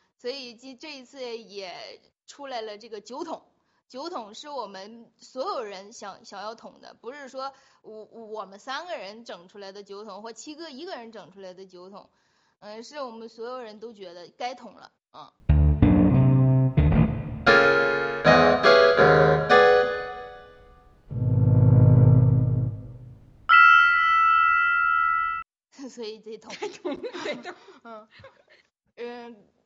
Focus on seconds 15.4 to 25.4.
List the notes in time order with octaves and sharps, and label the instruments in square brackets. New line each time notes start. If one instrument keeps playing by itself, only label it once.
[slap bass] D2
A#1 F#2 A#3 D4
C3
D2 D3 D#3
D#1 A1 D2
[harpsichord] C#3 A#3 F4 A4 G5 G#5
E2 G#2 E3 D#4 D#5
E4 G4 G#4 B4 C#5 F5
D#2 G#2 C#3
G#4 B4 D5 F#5 G5
[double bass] G#1 B2
[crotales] E6 F6 B6 E7